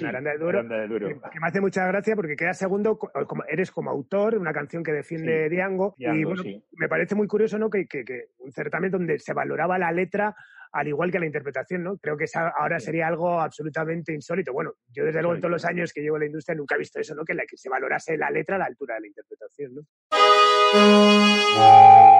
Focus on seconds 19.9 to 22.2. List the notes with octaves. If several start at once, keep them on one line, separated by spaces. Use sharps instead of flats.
G#4 B4 D#5
G#3 G#4
A2 F5 G5 G#5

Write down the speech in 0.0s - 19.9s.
sí, Aranda de Duero. Aranda de Duero. que que me hace mucha gracia porque queda segundo, co- como, eres como autor, una canción que defiende Sí, Diango, y bueno, sí. me parece muy curioso ¿no? que, que- que un certamen donde se valoraba la letra al igual que la interpretación, ¿no? Creo que ahora sería algo absolutamente insólito. Bueno, yo desde luego en todos los años que llevo en la industria nunca he visto eso, ¿no? Que, la, que se valorase la letra a la altura de la interpretación, ¿no?